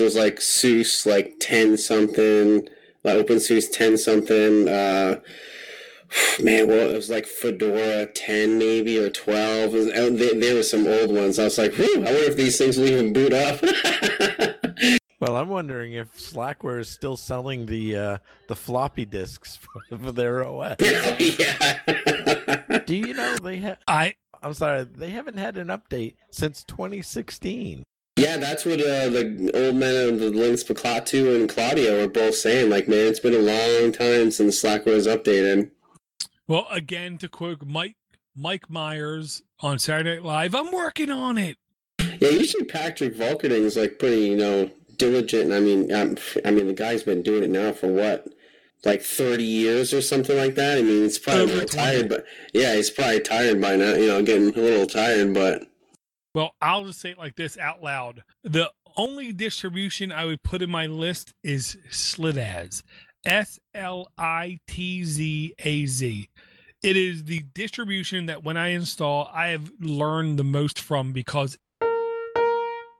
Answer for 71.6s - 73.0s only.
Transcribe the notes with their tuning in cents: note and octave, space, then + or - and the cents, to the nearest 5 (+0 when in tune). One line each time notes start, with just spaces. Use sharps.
A#4 -25
A#4 +5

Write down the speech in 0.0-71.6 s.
It was like SUSE, like ten something, like OpenSUSE ten something. Uh, man, well, it was like Fedora 10 maybe or 12. Was, there, there were some old ones. I was like, I wonder if these things will even boot up. well, I'm wondering if Slackware is still selling the uh, the floppy disks for, for their OS. yeah. Do you know they have? I I'm sorry, they haven't had an update since 2016. Yeah, that's what uh, the old men of the Linux Klaatu and Claudio were both saying. Like, man, it's been a long time since Slackware was updated. Well, again, to quote Mike Mike Myers on Saturday Night Live, I'm working on it. Yeah, usually Patrick Volkerding is like pretty, you know, diligent. I mean, um, I mean, the guy's been doing it now for what, like thirty years or something like that. I mean, he's probably Over not tired, but yeah, he's probably tired by now. You know, getting a little tired, but Well, I'll just say it like this out loud. The only distribution I would put in my list is Slitaz. S L I T Z A Z. It is the distribution that when I install, I have learned the most from because